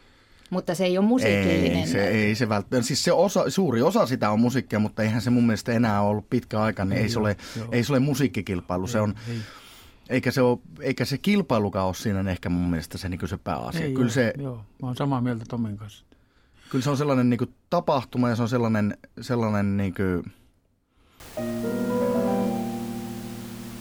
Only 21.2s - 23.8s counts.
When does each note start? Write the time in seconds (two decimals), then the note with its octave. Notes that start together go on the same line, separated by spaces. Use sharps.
21.37 A#2 D#5
21.63 G3 B3 A#4
21.89 A#2 B4
22.01 C#5
22.14 G3 B3 E5
22.27 G5
22.39 A#2 G5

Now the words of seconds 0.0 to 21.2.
Mutta se ei ole musiikillinen. Ei se, ei se välttämättä. Siis se osa, suuri osa sitä on musiikkia, mutta eihän se mun mielestä enää ollut pitkä aika, niin ei, ei, se, ole, ei se ole musiikkikilpailu. Ei, se on, ei. Eikä se, ole, eikä se kilpailukaan ole siinä ehkä mun mielestä se, niin se pääasia. Ei Kyllä ole, se, joo, mä oon samaa mieltä Tomin kanssa kyllä se on sellainen niin kuin, tapahtuma ja se on sellainen, sellainen niin kuin,